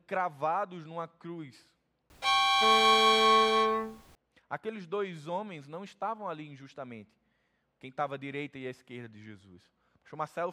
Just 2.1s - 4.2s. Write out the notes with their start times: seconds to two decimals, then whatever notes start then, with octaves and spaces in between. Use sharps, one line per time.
2.23 G5 C#6
2.62 A3